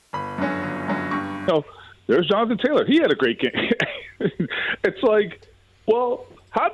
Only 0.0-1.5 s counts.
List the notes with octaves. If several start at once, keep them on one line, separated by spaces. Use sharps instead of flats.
G1 B5
F#2 D3 F#3 C#4
G1
F#2 D3 F#3 C#4
G2 C#6